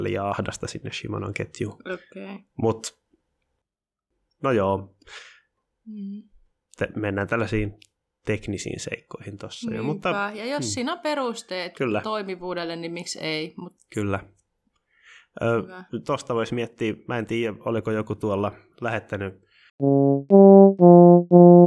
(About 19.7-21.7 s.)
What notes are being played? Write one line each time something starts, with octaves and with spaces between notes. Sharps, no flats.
C#3
G3
F3
F3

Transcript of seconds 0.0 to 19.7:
liian ahdasta sinne Shimanon ketjuun. Okay. Mutta no joo, mm. mennään tällaisiin teknisiin seikkoihin tuossa. Ja, mutta, ja jos hmm. siinä on perusteet Kyllä. toimivuudelle, niin miksi ei? Mut... Kyllä. Tuosta voisi miettiä, mä en tiedä, oliko joku tuolla lähettänyt